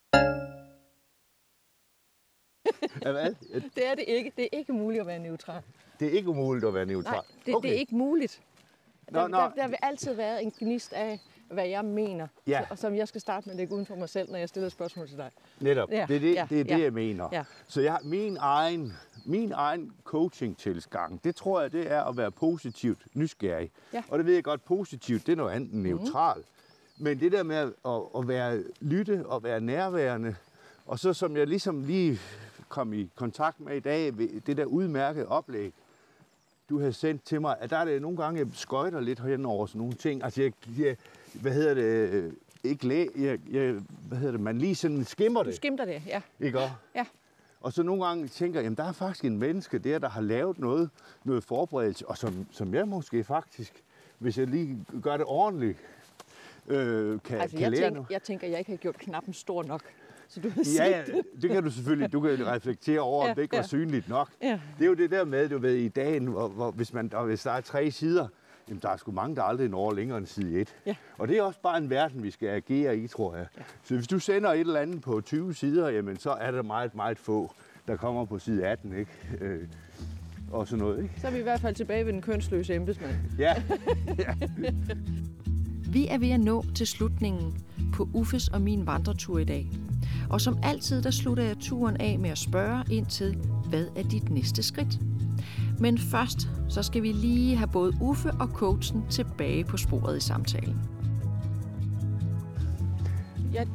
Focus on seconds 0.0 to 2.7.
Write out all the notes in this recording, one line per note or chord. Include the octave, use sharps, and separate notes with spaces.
C#2 C#4 D4 F5 E7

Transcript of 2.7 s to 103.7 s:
hvad? Det er det ikke. Det er ikke muligt at være neutral. det er ikke umuligt at være neutral. Nej, det, okay. det er ikke muligt. Nå, Der, nå. der, der vil altid være en gnist af, hvad jeg mener, Ja. og som jeg skal starte med at lægge uden for mig selv, når jeg stiller spørgsmål til dig. Netop, Ja, det er det, ja, det, er det ja. jeg mener. Ja. Så jeg, min egen, min egen coaching-tilgang, det tror jeg, det er at være positivt nysgerrig. Ja. Mhm. Og det ved jeg godt, positivt, det er noget andet end neutral. Men det der med at, at, være lytte og være nærværende, og så som jeg ligesom lige kom i kontakt med i dag, ved det der udmærkede oplæg, du har sendt til mig, at der er det nogle gange, jeg skøjter lidt hen over sådan nogle ting. Altså, jeg, jeg hvad hedder det, øh, ikke læ, jeg, jeg, hvad hedder det, man lige sådan skimmer Du det, skimter det, ja. ikke også? Ja, Og så nogle gange tænker jeg, der er faktisk en menneske der, der har lavet noget, noget forberedelse, og som, som jeg måske faktisk, hvis jeg lige gør det ordentligt, øh, kan, altså kan jeg, lære tænk, noget. jeg tænker, jeg ikke har gjort knappen stor nok. Så du har Ja, ja, det kan du selvfølgelig, du kan reflektere over, om Ja, det ikke var ja. synligt nok. Ja. Det er jo det der med, du ved, i dagen, hvor, hvor hvis, man, og hvis der er tre sider, jamen der er sgu mange, der aldrig når længere end side 1. Ja. Og det er også bare en verden, vi skal agere i, tror jeg. Ja. Så hvis du sender et eller andet på 20 sider, jamen så er der meget, meget få, der kommer på side 18, ikke? Øh, og sådan noget. Ikke? Så er vi i hvert fald tilbage ved den kønsløse embedsmand. Ja, Vi er ved at nå til slutningen på Uffes og min vandretur i dag. Og som altid, der slutter jeg turen af med at spørge ind til, hvad er dit næste skridt? Men først, så skal vi lige have både Uffe og coachen tilbage på sporet i samtalen. Jeg,